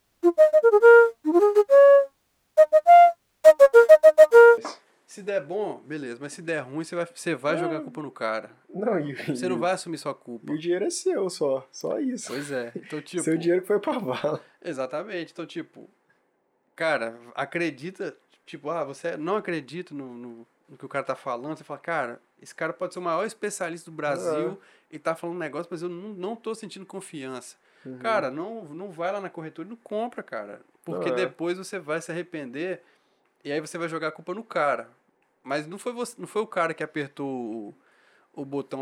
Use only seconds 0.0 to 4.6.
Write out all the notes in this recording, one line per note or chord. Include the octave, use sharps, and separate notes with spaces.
F4
D#5
D#5
A#4
G#4
A#4
D#4
F4
G#4
G#4
C#5
D#5
D#5
F5
D#5
C#5
A#4
D#5
D#5
D#5
A#4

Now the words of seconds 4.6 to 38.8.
Esquece. Se der bom, beleza, mas se der ruim, você vai, você vai Não. jogar a culpa no cara. Não, e, Você não vai assumir sua culpa. E o dinheiro é seu só. Só isso. Pois é. Então, tipo. Seu dinheiro que foi pra vala. Exatamente. Então, tipo, cara, acredita. Tipo, ah, você não acredita no, no, no que o cara tá falando. Você fala, cara, esse cara pode ser o maior especialista do Brasil e tá falando um negócio, mas eu não, não tô sentindo confiança. Uhum. Cara, não, não vai lá na corretora e não compra, cara. Porque é. depois você vai se arrepender e aí você vai jogar a culpa no cara. Mas não foi, você, não foi o cara que apertou o, o botão